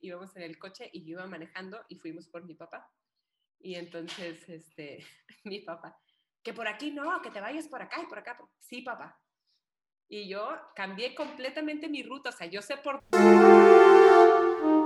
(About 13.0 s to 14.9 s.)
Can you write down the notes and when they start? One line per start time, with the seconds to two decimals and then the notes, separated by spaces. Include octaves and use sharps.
13.13 G#3 F4 F#4 A4
13.41 G4
14.62 D#4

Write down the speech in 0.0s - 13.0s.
íbamos en el coche y yo iba manejando y fuimos por mi papá. Y entonces, este, mi papá, que por aquí no, que te vayas por acá y por acá. Sí, papá y yo cambié completamente mi ruta, o sea, yo sé por